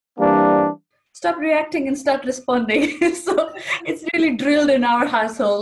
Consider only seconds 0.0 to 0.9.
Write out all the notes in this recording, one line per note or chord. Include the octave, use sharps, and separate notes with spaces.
E3 G3 A#3 C4 D4